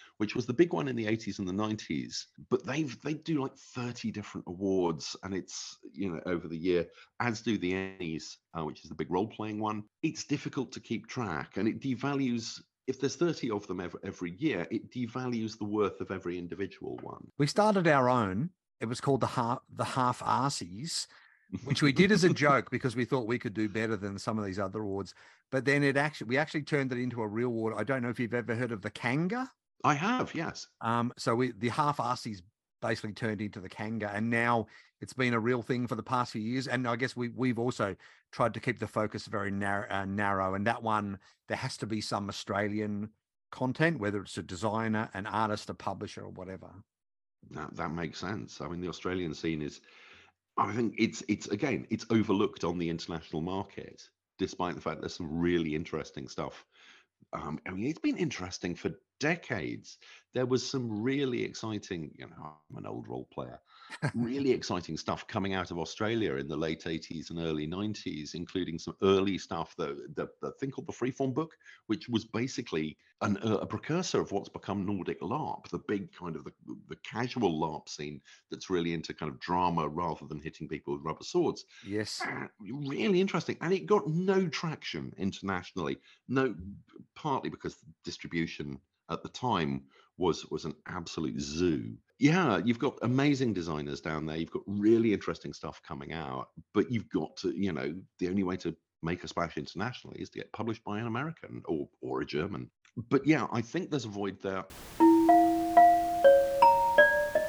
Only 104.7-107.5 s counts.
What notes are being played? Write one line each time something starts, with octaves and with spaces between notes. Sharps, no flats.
E4
F5
F5
C#5
A#5
D5
D#5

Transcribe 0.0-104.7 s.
which was the big one in the 80s and the 90s. But they've they do like 30 different awards, and it's you know over the year, as do the Ennies, uh, which is the big role playing one. It's difficult to keep track, and it devalues. If there's 30 of them every, every year, it devalues the worth of every individual one. We started our own. It was called the half the half arsies, which we did as a joke because we thought we could do better than some of these other awards. But then it actually we actually turned it into a real award. I don't know if you've ever heard of the Kanga. I have, yes. Um, so we the half arsies basically turned into the Kanga, and now it's been a real thing for the past few years. And I guess we we've also tried to keep the focus very narrow, uh, narrow. And that one there has to be some Australian content, whether it's a designer, an artist, a publisher, or whatever. That that makes sense. I mean, the Australian scene is, I think it's it's again it's overlooked on the international market, despite the fact there's some really interesting stuff. Um, I mean, it's been interesting for decades. There was some really exciting, you know, I'm an old role player, really exciting stuff coming out of Australia in the late 80s and early 90s, including some early stuff, the, the, the thing called the Freeform book, which was basically an, uh, a precursor of what's become Nordic LARP, the big kind of the, the casual LARP scene that's really into kind of drama rather than hitting people with rubber swords. Yes. Uh, really interesting. And it got no traction internationally. No, partly because distribution at the time was was an absolute zoo. Yeah, you've got amazing designers down there. You've got really interesting stuff coming out, but you've got to, you know, the only way to make a splash internationally is to get published by an American or or a German. But yeah, I think there's a void there.